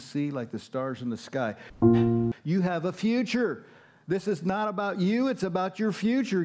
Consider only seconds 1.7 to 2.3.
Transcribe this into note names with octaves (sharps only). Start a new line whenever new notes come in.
A#2 F4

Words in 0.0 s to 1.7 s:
sea, like the stars in the sky.